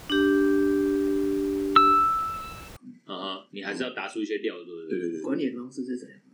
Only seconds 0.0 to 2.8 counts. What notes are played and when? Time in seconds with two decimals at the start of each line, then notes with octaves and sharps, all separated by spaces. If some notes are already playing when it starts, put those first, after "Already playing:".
0.10 D4 G4
1.76 E6